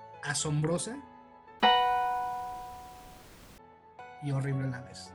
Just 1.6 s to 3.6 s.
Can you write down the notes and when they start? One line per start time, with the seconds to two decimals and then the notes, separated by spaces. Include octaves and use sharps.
1.63 B4 F#5 A#5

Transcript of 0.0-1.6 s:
asombrosa